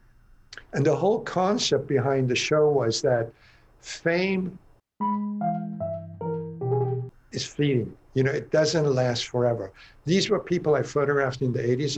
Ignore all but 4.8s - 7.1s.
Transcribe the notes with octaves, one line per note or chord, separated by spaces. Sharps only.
G#3 B5
E3 F5
G2 E5
E3 A#4
B2 G4
G#4
G4